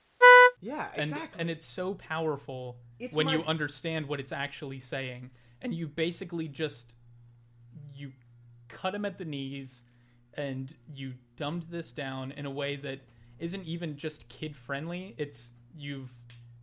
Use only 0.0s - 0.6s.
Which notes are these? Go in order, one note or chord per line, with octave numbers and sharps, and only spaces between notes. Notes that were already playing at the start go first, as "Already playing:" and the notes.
B4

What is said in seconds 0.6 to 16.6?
yeah, and exactly. and it's so powerful It's when my- you understand what it's actually saying and you basically just you cut him at the knees and you dumbed this down in a way that isn't even just kid friendly it's you've